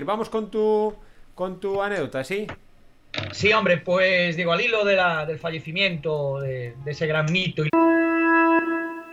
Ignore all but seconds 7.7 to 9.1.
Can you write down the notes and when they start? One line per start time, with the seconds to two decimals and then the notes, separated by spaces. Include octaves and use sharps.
7.73 E4